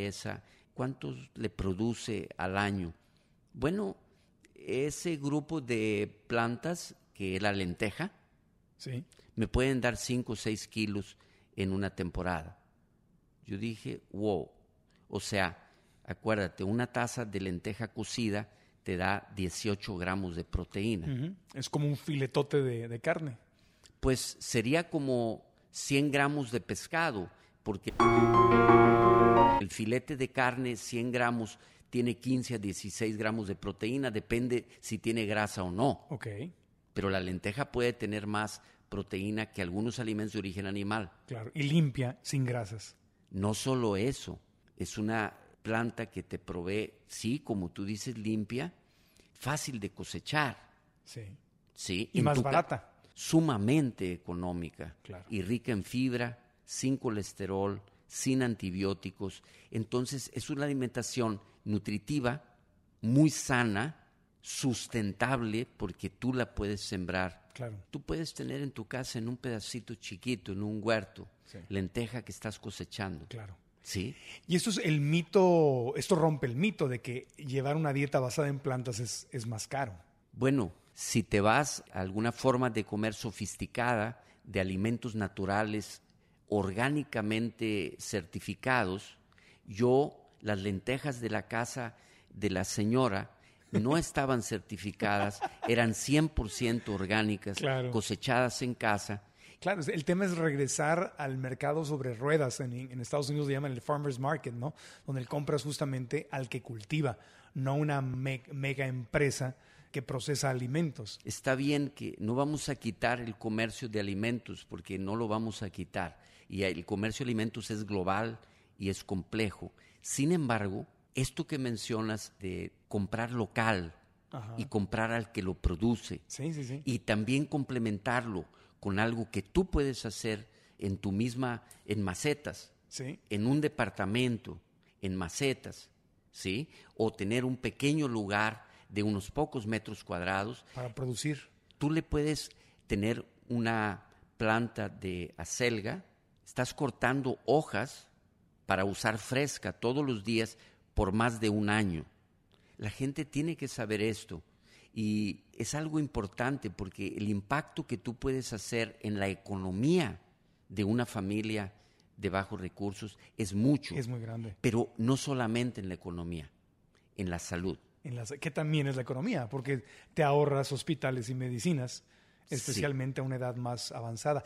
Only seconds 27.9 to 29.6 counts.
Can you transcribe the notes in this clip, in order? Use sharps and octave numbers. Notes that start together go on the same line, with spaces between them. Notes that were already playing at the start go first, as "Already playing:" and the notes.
A#2 C#6
A#2
F#3 C6
A#3
A#2 C#6
A#2
F#3 C6
A#3
C#4 A#5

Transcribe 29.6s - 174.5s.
el filete de carne, 100 gramos, tiene 15 a 16 gramos de proteína, depende si tiene grasa o no. Ok, Pero la lenteja puede tener más proteína que algunos alimentos de origen animal. claro. Y limpia, sin grasas. No solo eso, es una planta que te provee, sí, como tú dices, limpia, fácil de cosechar, Sí. sí, Y en más barata. sumamente económica Claro. y rica en fibra, sin colesterol, sin antibióticos. Entonces es una alimentación nutritiva, muy sana, sustentable, porque tú la puedes sembrar. Claro. Tú puedes tener en tu casa, en un pedacito chiquito, en un huerto, Sí. lenteja que estás cosechando. Claro. ¿Sí? Y esto es el mito, esto rompe el mito de que llevar una dieta basada en plantas es, es más caro. Bueno, si te vas a alguna forma de comer sofisticada, de alimentos naturales, orgánicamente certificados, yo, las lentejas de la casa de la señora no estaban certificadas, eran 100% orgánicas, Claro. cosechadas en casa. Claro, el tema es regresar al mercado sobre ruedas. En, en Estados Unidos le llaman el farmer's market, ¿no? Donde el compras justamente al que cultiva, no una me- mega empresa que procesa alimentos. Está bien que no vamos a quitar el comercio de alimentos porque no lo vamos a quitar. Y el comercio de alimentos es global y es complejo. Sin embargo, esto que mencionas de comprar local Ajá. y comprar al que lo produce Sí, sí, sí. y también complementarlo con algo que tú puedes hacer en tu misma, en macetas, Sí. en un departamento, en macetas, ¿sí? O tener un pequeño lugar de unos pocos metros cuadrados Para producir. tú le puedes tener una planta de acelga, estás cortando hojas para usar fresca todos los días por más de un año. La gente tiene que saber esto y es algo importante porque el impacto que tú puedes hacer en la economía de una familia de bajos recursos es mucho, Es muy grande. pero no solamente en la economía, en la salud. En las, que también es la economía, porque te ahorras hospitales y medicinas, especialmente a una edad más avanzada.